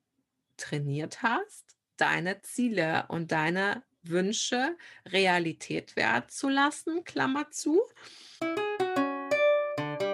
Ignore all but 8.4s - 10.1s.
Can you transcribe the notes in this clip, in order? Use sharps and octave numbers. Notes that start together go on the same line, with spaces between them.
E4
G#4
F#4
C#4
D5
D3
G3